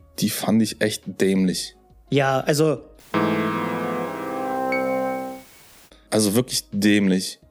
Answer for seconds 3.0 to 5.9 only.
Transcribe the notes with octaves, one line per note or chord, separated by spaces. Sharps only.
G#2 E3 A3
F3 A3 B3
C2 C4
C#7